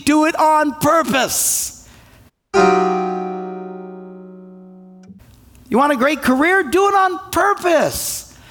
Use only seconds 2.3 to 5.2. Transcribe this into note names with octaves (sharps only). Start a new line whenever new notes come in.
F#3 D#4 F4 G4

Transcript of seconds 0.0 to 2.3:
do it on purpose.